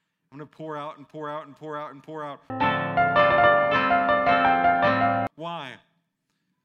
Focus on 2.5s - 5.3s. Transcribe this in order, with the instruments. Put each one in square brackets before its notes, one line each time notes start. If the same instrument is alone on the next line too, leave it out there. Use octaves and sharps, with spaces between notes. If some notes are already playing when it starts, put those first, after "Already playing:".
Already playing: [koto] A2 C4
[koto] D3 F3 A3 D4 A4 [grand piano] A5
[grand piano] F5
[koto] G3 F4 A4 [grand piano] D5
[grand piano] D5
F5
D5
[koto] G3 C4 F4 A4
[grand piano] F5
D5
[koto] F3 C4 A4 [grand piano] F5
[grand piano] G5
F5
[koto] A2 G3 C4 [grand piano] D5
[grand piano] F5